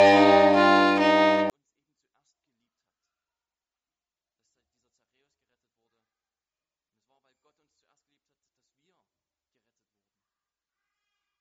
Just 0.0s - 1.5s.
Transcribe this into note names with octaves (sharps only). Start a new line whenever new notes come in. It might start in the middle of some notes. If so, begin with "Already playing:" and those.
Already playing: G2
D#4
F4
D#4